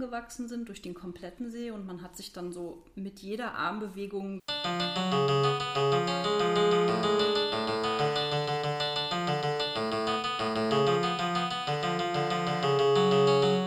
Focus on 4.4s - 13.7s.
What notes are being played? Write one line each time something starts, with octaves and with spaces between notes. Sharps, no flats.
D4
F3
D4
F#3
C#3
C#3
B3
B3
C#3
F3
C#4
G#3
F3
G#3
F3
A2
G#3
D4
D4
A2
A2
B3
D3
D4
D3
D3
D3
D4
D4
F3
D3
D3
D4
A2
A2
B3
B3
A2
A2
C#3
F3
B3
F3
B3
B3
D3
F3
F3
D3
F3
D3
C#3
C#3
F#3
C#3
C#4
F#3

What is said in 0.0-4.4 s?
gewachsen sind durch den kompletten See und man hat sich dann so mit jeder Armbewegung